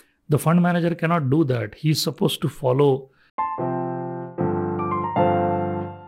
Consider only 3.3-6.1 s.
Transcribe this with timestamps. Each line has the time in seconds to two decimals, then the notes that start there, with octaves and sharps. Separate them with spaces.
3.38 A5 C6
3.58 C3 F3 C4
4.38 G2 D3 F3 C4
4.79 D6
4.91 C6
5.04 A#5
5.16 G2 D3 F3 C4 F5 A5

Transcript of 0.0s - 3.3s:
The fund manager cannot do that. He is supposed to follow